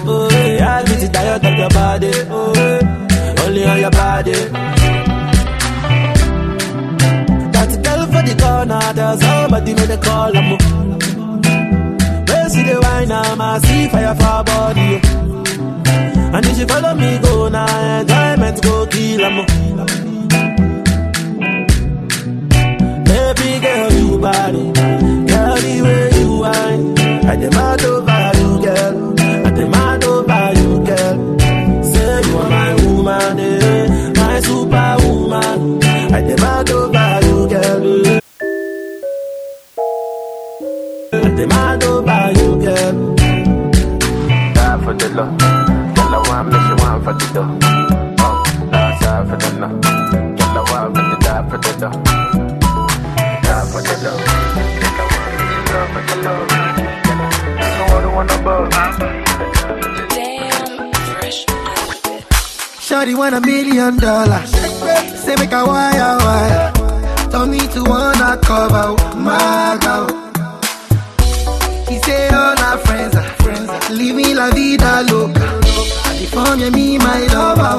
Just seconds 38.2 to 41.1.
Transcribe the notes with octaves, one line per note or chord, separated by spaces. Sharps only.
E4 G4 D#5 A6
C#5
A#4 E5 F5 G#5
D#4 C5 C#5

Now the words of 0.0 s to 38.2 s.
Oh, yeah, I get it tired of your body. Oh, only on your body. That girl for the corner, there's somebody made a call. I'm oh. Where see the wine, I'm a see fire for her body. Oh. And if you follow me, go now, enjoyment go kill 'em. Baby girl, you body, girl, the way you whine. I demand over you, girl. I demand over you, girl. Say you are my woman, eh, my superwoman. I demand over you, girl.